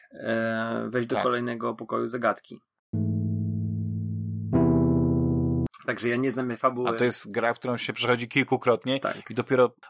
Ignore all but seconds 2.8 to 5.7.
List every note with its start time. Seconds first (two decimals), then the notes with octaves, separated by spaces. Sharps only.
2.93 G#2 E3 A3
4.53 E2 C3 E3 B3 E4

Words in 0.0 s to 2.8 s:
e, wejść do tak. kolejnego pokoju zagadki.